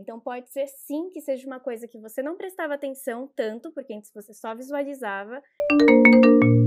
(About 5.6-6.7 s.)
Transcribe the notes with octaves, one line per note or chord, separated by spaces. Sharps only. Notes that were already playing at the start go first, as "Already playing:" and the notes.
Already playing: D5
D4
A#4
A#3 C5
A#3
C5
D4 A#4
A#2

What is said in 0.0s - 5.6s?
Então pode ser sim que seja uma coisa que você não prestava atenção tanto, porque antes você só visualizava,